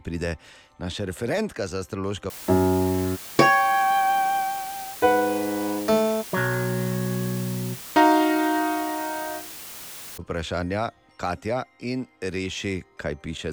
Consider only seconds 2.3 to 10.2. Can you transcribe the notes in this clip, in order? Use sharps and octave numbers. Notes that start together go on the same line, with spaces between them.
F#2
C#5 G5
G#2 B4 F#5
A3
B1 F#3
D#4 F#4 F5 A#5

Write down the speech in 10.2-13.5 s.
vprašanja, Katja, in reši, kaj piše